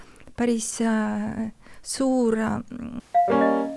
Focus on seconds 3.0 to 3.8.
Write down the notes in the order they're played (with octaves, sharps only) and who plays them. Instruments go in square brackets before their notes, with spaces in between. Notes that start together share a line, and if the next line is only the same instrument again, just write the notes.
[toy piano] F5
[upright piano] G3 A#3 C#4
[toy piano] D#5